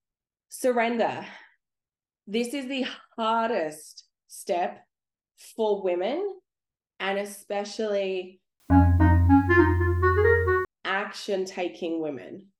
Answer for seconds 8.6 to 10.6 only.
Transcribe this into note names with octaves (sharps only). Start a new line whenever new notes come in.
F2 C#4
F2 D#4
F#2 C#4
F4
F2 D#4
F4
F#4
G#4
A#4
F#4